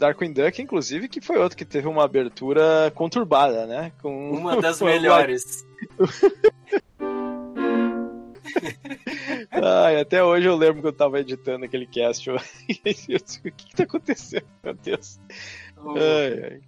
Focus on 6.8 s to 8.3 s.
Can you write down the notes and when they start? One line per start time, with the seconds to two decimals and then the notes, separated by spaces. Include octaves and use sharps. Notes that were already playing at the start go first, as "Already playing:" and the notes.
7.00 B3 D4 G4
7.57 A#3 C#4 F4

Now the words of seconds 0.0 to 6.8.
Darkwing Duck, inclusive, que foi outro que teve uma abertura conturbada, né? Com Uma das com- melhores.